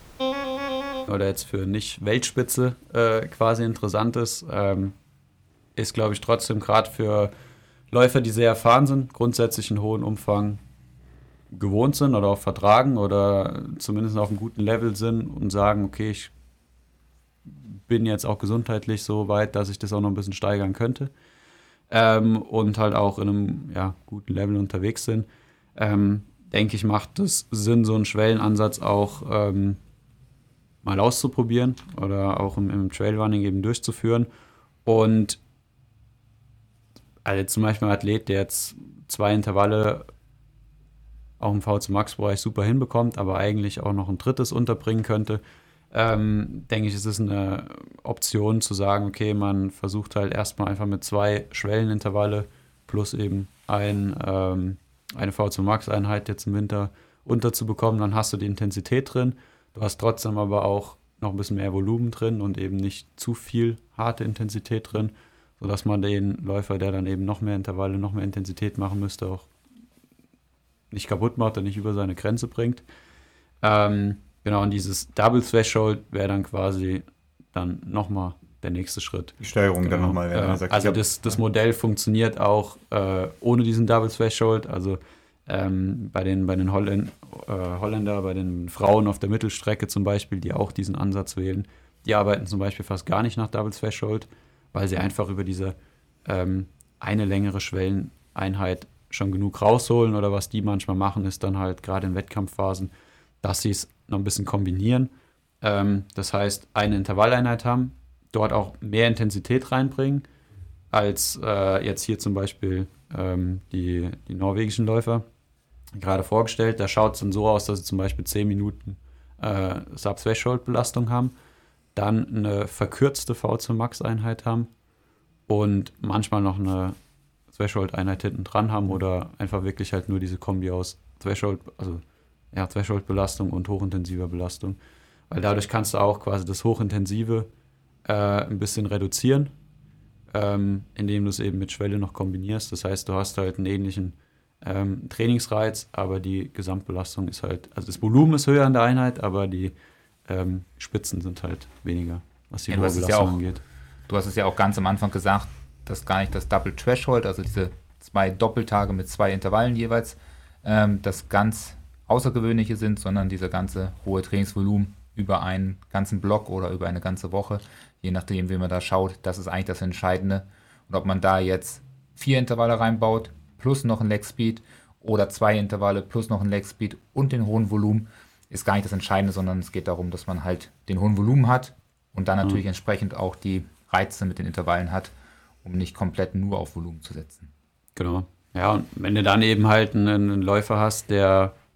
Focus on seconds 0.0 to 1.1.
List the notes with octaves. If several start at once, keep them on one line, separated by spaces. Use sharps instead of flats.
C4
C#4
C4
C#4
C4
C#4
C4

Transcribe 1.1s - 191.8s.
oder jetzt für nicht Weltspitze äh, quasi interessant ist, ähm, ist, glaube ich, trotzdem gerade für Läufer, die sehr erfahren sind, grundsätzlich einen hohen Umfang gewohnt sind oder auch vertragen oder zumindest auf einem guten Level sind und sagen, okay, ich bin jetzt auch gesundheitlich so weit, dass ich das auch noch ein bisschen steigern könnte ähm, und halt auch in einem ja, guten Level unterwegs sind. Ähm, denke ich, macht es Sinn, so einen Schwellenansatz auch ähm, mal auszuprobieren oder auch im, im Trailrunning eben durchzuführen. Und also zum Beispiel ein Athlet, der jetzt zwei Intervalle auch im VZ Max-Bereich super hinbekommt, aber eigentlich auch noch ein drittes unterbringen könnte, ähm, denke ich, ist es eine Option zu sagen, okay, man versucht halt erstmal einfach mit zwei Schwellenintervalle plus eben ein, ähm, eine V2 Max-Einheit jetzt im Winter unterzubekommen, dann hast du die Intensität drin, du hast trotzdem aber auch noch ein bisschen mehr Volumen drin und eben nicht zu viel harte Intensität drin, sodass man den Läufer, der dann eben noch mehr Intervalle, noch mehr Intensität machen müsste, auch nicht kaputt macht und nicht über seine Grenze bringt. Ähm, genau, und dieses Double Threshold wäre dann quasi dann nochmal der nächste Schritt. Die Steuerung Genau. dann nochmal, Äh, sagt, also das, das Modell funktioniert auch äh, ohne diesen Double Threshold. Also ähm, bei den, bei den Holländ, äh, Holländer, bei den Frauen auf der Mittelstrecke zum Beispiel, die auch diesen Ansatz wählen, die arbeiten zum Beispiel fast gar nicht nach Double Threshold, weil sie einfach über diese ähm, eine längere Schwelleneinheit schon genug rausholen oder was die manchmal machen, ist dann halt gerade in Wettkampfphasen, dass sie es noch ein bisschen kombinieren. Ähm, das heißt, eine Intervalleinheit haben, dort auch mehr Intensität reinbringen, als äh, jetzt hier zum Beispiel ähm, die, die norwegischen Läufer gerade vorgestellt. Da schaut es dann so aus, dass sie zum Beispiel 10 Minuten äh, Sub-Threshold-Belastung haben, dann eine verkürzte V2-Max-Einheit haben und manchmal noch eine Threshold-Einheit hinten dran haben oder einfach wirklich halt nur diese Kombi aus Threshold, also ja, Threshold-Belastung und hochintensiver Belastung. Weil dadurch kannst du auch quasi das Hochintensive äh, ein bisschen reduzieren, ähm, indem du es eben mit Schwelle noch kombinierst. Das heißt, du hast halt einen ähnlichen ähm, Trainingsreiz, aber die Gesamtbelastung ist halt, also das Volumen ist höher an der Einheit, aber die ähm, Spitzen sind halt weniger, was die Ja, es ja Belastung auch- angeht. Du hast es ja auch ganz am Anfang gesagt, dass gar nicht das Double Threshold, also diese zwei Doppeltage mit zwei Intervallen jeweils, ähm, das ganz Außergewöhnliche sind, sondern dieser ganze hohe Trainingsvolumen über einen ganzen Block oder über eine ganze Woche, je nachdem, wie man da schaut, das ist eigentlich das Entscheidende. Und ob man da jetzt vier Intervalle reinbaut, plus noch ein Leg Speed oder zwei Intervalle plus noch ein Leg Speed und den hohen Volumen, ist gar nicht das Entscheidende, sondern es geht darum, dass man halt den hohen Volumen hat und dann natürlich entsprechend auch die Reize mit den Intervallen hat, um nicht komplett nur auf Volumen zu setzen. Genau. Ja, und wenn du dann eben halt einen Läufer hast, der